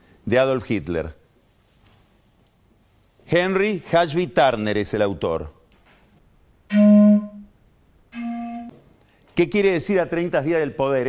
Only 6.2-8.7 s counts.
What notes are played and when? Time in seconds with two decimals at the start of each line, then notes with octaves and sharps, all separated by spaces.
6.71 G#3
8.13 A#3